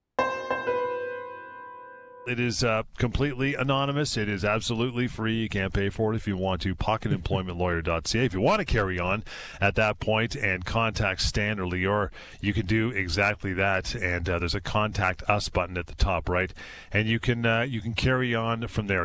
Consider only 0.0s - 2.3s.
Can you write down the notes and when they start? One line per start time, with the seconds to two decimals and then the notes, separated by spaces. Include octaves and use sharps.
0.19 C5
0.51 C5
0.67 B4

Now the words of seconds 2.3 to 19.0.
It is uh, completely anonymous. It is absolutely free. You can't pay for it if you want to. Pocketemploymentlawyer.ca. If you want to carry on at that point and contact Stan or Lior, you can do exactly that. And uh, there's a contact us button at the top right, and you can uh, you can carry on from there.